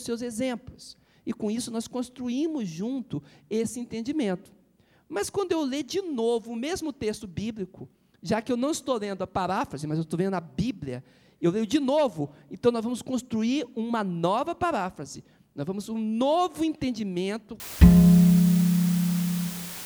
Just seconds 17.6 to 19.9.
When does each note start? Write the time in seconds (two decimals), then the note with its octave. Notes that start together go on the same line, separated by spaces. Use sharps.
17.81 F3 G#3